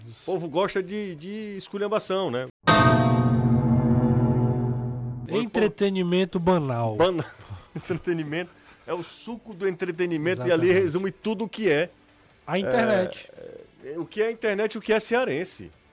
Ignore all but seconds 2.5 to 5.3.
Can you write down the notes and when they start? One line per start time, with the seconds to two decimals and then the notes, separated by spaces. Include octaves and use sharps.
2.67 F#1 B2 F3 A3 D#4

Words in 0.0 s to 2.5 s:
O povo gosta de, de esculhambação, né?